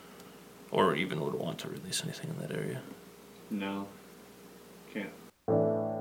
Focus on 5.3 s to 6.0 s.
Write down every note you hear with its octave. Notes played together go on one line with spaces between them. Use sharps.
A2 E3 D4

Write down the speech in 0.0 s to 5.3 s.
or even would want to release anything in that area. No. Can't.